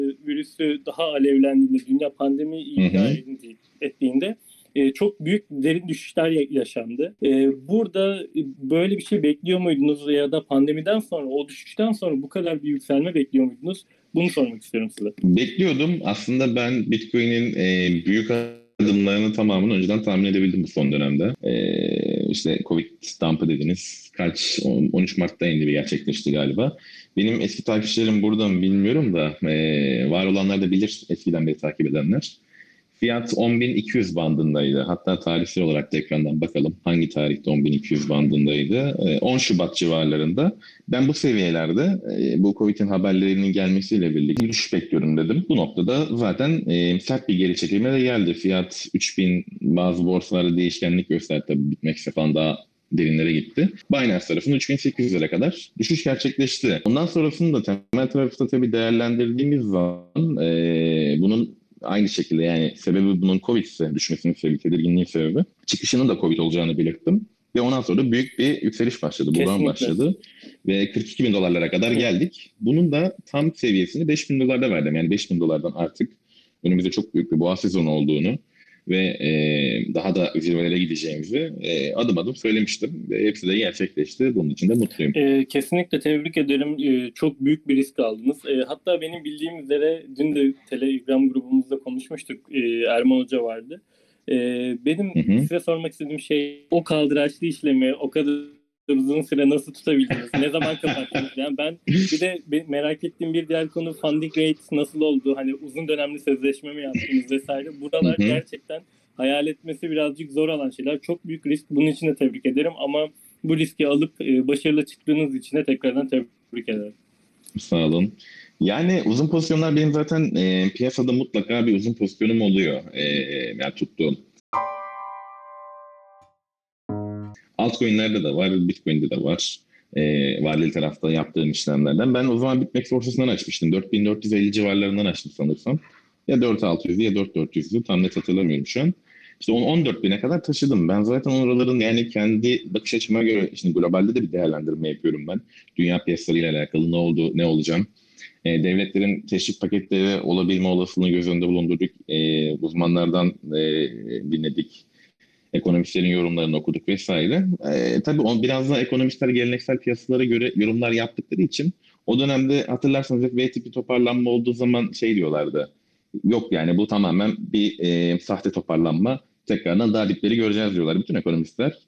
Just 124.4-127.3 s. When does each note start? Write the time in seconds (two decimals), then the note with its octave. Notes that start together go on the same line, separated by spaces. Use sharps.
124.53 D5 G5 B5 C6 D6
126.89 G#2